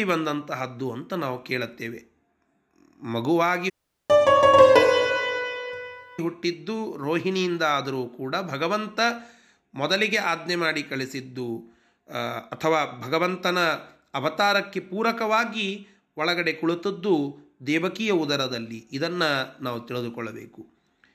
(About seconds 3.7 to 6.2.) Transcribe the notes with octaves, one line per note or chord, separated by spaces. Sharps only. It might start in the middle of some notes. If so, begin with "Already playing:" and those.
D5
C#5
C#5
C#5
C5
B4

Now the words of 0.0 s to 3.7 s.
ಬಂದಂತಹದ್ದು ಅಂತ ನಾವು ಕೇಳುತ್ತೇವೆ. ಮಗುವಾಗಿ